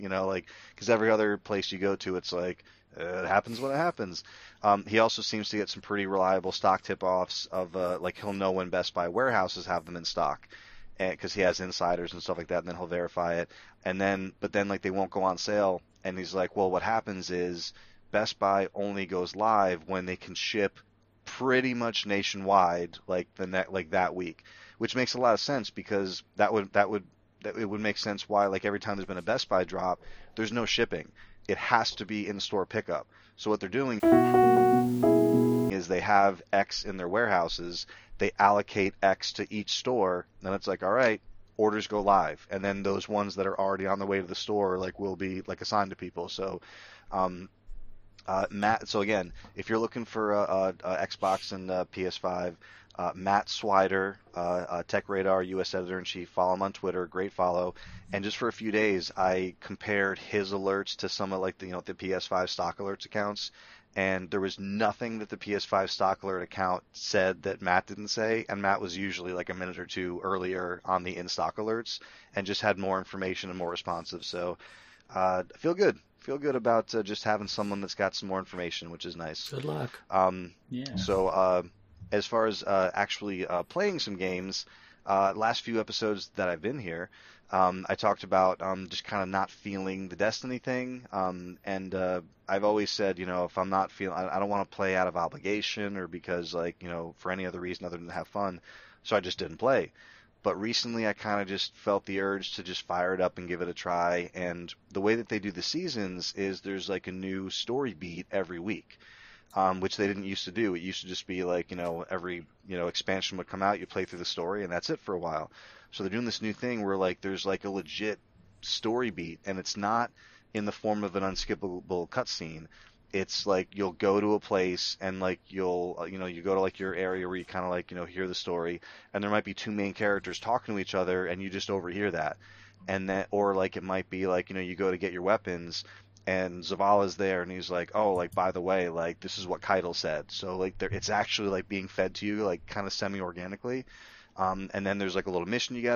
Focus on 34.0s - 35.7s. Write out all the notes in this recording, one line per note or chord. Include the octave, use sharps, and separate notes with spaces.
E4
B2 F#4
F#4
A#3
F#4
B2
E4 G#4
B2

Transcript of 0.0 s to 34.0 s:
You know, like because every other place you go to, it's like it happens when it happens. Um, he also seems to get some pretty reliable stock tip-offs of uh, like he'll know when Best Buy warehouses have them in stock because he has insiders and stuff like that, and then he'll verify it. And then, but then like they won't go on sale, and he's like, well, what happens is Best Buy only goes live when they can ship pretty much nationwide, like the net, like that week, which makes a lot of sense because that would that would that it would make sense why like every time there's been a Best Buy drop, there's no shipping. It has to be in store pickup. So what they're doing